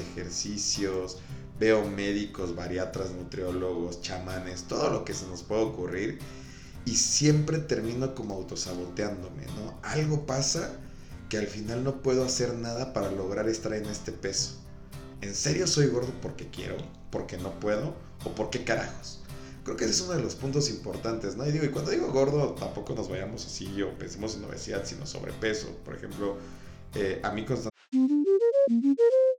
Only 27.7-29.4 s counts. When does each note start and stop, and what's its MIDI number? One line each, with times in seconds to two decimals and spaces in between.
27.93 28.08 60
28.09 28.23 62
28.25 28.36 67
28.40 28.49 70
28.53 28.68 73
28.69 28.81 58
28.83 28.92 61
28.98 29.11 70
29.11 29.30 72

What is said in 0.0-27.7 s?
ejercicios, veo médicos, bariatras, nutriólogos, chamanes, todo lo que se nos puede ocurrir y siempre termino como autosaboteándome, ¿no? Algo pasa que al final no puedo hacer nada para lograr estar en este peso. ¿En serio soy gordo porque quiero? ¿Porque no puedo? ¿O por qué carajos? Creo que ese es uno de los puntos importantes, ¿no? Y digo, y cuando digo gordo, tampoco nos vayamos así o pensemos en obesidad, sino sobrepeso. Por ejemplo, eh, a mí